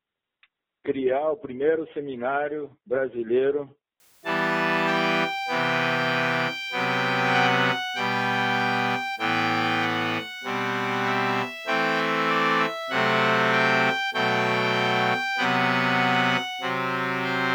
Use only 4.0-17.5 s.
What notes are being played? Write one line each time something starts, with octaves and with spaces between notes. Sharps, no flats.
E3 G3 B3 A5
G5
C3 E3 B3
C3 F#3 B3
F#5
B2 G3 B3 G5
A2 E3 B3 G5
F#5
B2 G3 C4
E5
E3 A3 C4 G5
E5
D5
E5
C3 F#3 A3 C4 F#5
G5
B2 F#3 A3 G5
C3 F#3 B3 F#5
C3 F#3 C4
C5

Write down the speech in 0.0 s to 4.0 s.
criar o primeiro seminário brasileiro